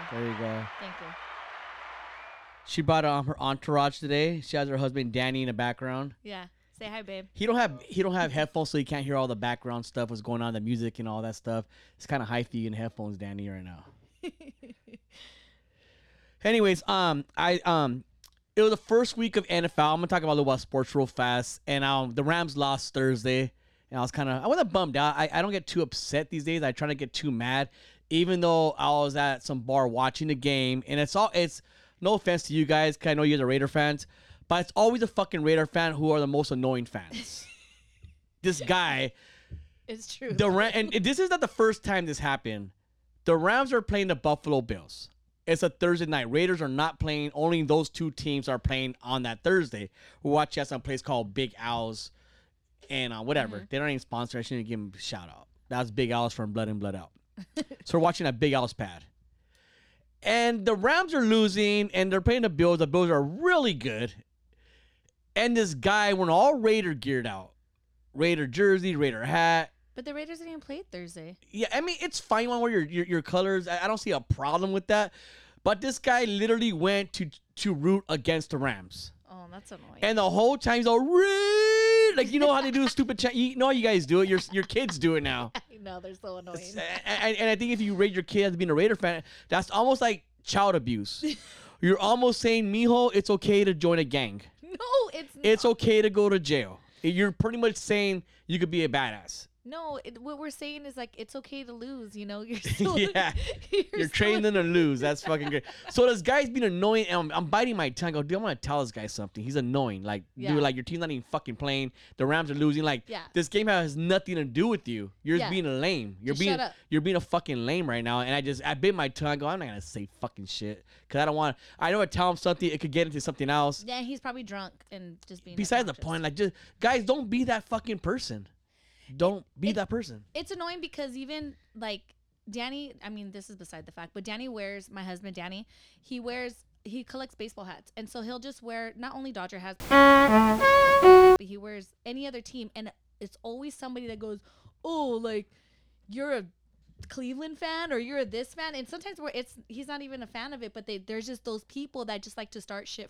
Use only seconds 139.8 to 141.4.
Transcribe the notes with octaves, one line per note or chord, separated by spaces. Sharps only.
C#4
A3
C#5
F#4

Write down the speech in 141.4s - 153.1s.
but he wears any other team, and it's always somebody that goes, "Oh, like you're a." Cleveland fan or you're a this fan and sometimes where it's he's not even a fan of it but they there's just those people that just like to start shit